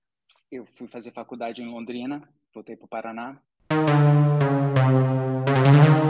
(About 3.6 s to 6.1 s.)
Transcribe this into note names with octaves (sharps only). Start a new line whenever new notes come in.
D#3
D3
C#3
C3
C#3
C3
C#3
D3
D#3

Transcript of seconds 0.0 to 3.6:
eu fui fazer faculdade em Londrina, voltei para o Paraná,